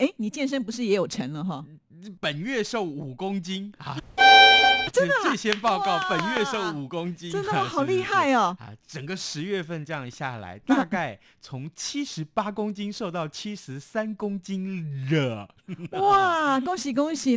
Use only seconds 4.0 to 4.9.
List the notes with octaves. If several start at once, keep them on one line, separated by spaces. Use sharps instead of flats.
G5